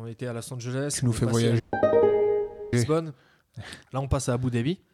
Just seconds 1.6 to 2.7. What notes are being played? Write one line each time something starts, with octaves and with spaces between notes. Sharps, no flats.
G5
D#5
A#4
G#4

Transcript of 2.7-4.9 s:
À Lisbonne. Là, on passe à Abu Dhabi.